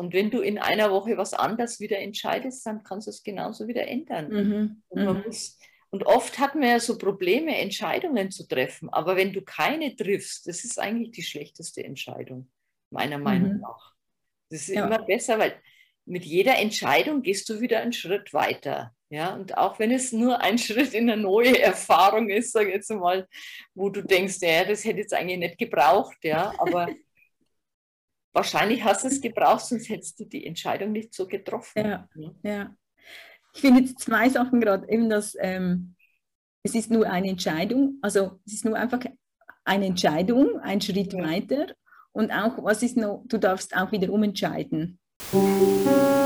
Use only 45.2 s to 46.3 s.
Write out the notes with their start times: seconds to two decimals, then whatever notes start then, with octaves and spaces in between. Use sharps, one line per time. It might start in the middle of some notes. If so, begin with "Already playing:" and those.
45.33 G3
45.59 G4
45.85 C4 C#4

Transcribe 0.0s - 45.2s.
Und wenn du in einer Woche was anders wieder entscheidest, dann kannst du es genauso wieder ändern. Mhm. Und mhm. muss und oft hat man ja so Probleme, Entscheidungen zu treffen. Aber wenn du keine triffst, das ist eigentlich die schlechteste Entscheidung, meiner Meinung mhm. nach. Das ist ja. immer besser, weil mit jeder Entscheidung gehst du wieder einen Schritt weiter. Ja, und auch wenn es nur ein Schritt in eine neue Erfahrung ist, sag ich jetzt mal, wo du denkst, ja, das hätte jetzt eigentlich nicht gebraucht, ja, aber wahrscheinlich hast du es gebraucht, sonst hättest du die Entscheidung nicht so getroffen. Ja, ja. Ich finde jetzt zwei Sachen gerade, eben dass ähm, es ist nur eine Entscheidung, also es ist nur einfach eine Entscheidung, ein Schritt weiter und auch, was ist noch, du darfst auch wieder umentscheiden.